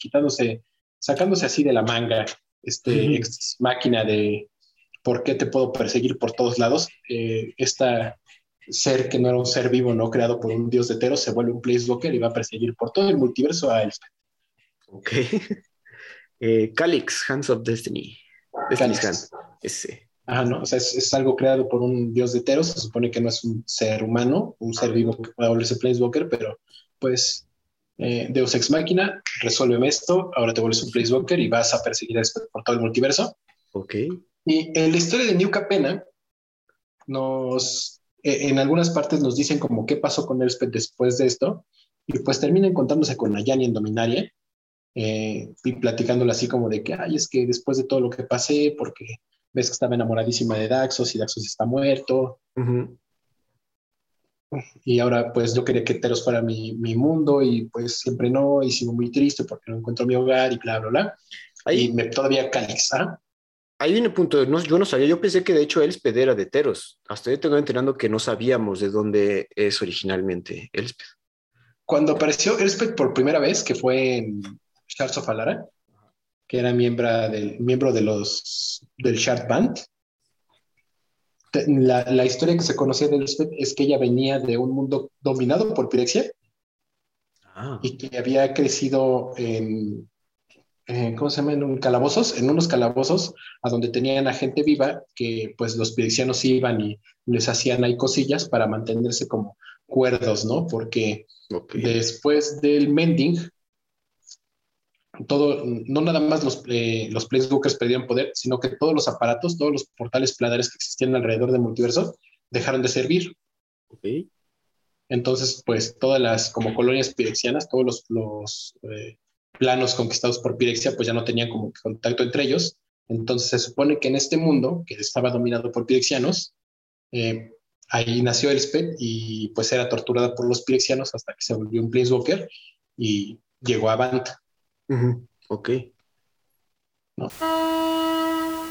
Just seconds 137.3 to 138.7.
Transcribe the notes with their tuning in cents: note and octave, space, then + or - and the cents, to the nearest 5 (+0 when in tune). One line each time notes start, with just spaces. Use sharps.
E4 -30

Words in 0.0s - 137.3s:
quitándose, sacándose así de la manga, este máquina de por qué te puedo perseguir por todos lados, eh, esta ser que no era un ser vivo, no creado por un dios de Teros, se vuelve un place y va a perseguir por todo el multiverso a Elspeth. Ok. eh, Calix, Hands of Destiny. Calix. Ese. Ajá, no, o sea, es, algo creado por un dios de Teros, se supone que no es un ser humano, un ser vivo que pueda volverse Planeswalker, pero pues eh, Deus Ex Máquina, resuelve esto, ahora te vuelves un Planeswalker y vas a perseguir a por todo el multiverso. Ok. Y en la historia de New Capena, nos, eh, en algunas partes nos dicen como qué pasó con Elspeth después de esto, y pues termina encontrándose con Nayani en Dominaria, eh, y platicándole así como de que, ay, es que después de todo lo que pasé, porque ves que estaba enamoradísima de Daxos y Daxos está muerto. Y ahora pues yo quería que Teros fuera mi, mi, mundo y pues siempre no, y sigo muy triste porque no encuentro mi hogar y bla, bla, bla. Ahí me todavía caliza. Ahí viene el punto, no, yo no sabía, yo pensé que de hecho él es pedera de Teros. Hasta yo tengo enterando que no sabíamos de dónde es originalmente Elspeth. Cuando apareció Elspeth por primera vez, que fue en Shards of Alara, que era miembro, del, miembro de los, del Shard Band. La, historia que se conocía de Elspeth es que ella venía de un mundo dominado por Pirexia ah. y que había crecido en, ¿cómo se llama? En calabozos, en unos calabozos a donde tenían a gente viva que pues los pirexianos iban y les hacían ahí cosillas para mantenerse como cuerdos, ¿no? Porque después del mending, todo, no nada más los, eh, los Planeswalkers perdieron poder, sino que todos los aparatos, todos los portales planares que existían alrededor del multiverso dejaron de servir. Entonces, pues todas las como colonias pirexianas, todos los, los eh, planos conquistados por Pirexia, pues ya no tenían como contacto entre ellos. Entonces se supone que en este mundo, que estaba dominado por pirexianos, eh, ahí nació Elspeth y pues era torturada por los pirexianos hasta que se volvió un Planeswalker y llegó a Ok. ¿no?